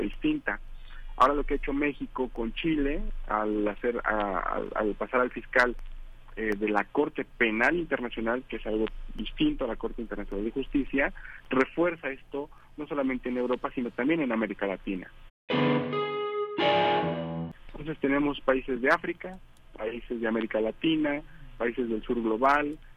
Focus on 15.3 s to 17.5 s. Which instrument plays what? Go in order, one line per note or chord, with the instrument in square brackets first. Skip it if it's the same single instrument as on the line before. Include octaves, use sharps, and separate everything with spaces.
[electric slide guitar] D3 B3 G4 G#4 B4
G#4
D#4 F4 G#4 A#4 D5
E2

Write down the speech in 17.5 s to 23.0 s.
Entonces tenemos países de África, países de América Latina, países del sur global,